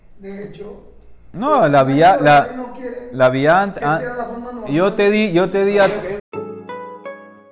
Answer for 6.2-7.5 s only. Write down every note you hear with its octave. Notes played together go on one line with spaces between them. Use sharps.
G#2 F#3 C#4 G#4 A4
B4
C#5